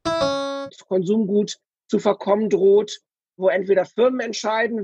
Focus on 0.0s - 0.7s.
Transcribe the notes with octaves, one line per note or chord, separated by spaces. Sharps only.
E4
C#4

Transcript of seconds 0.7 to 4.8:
zu Konsumgut zu verkommen droht, wo entweder Firmen entscheiden,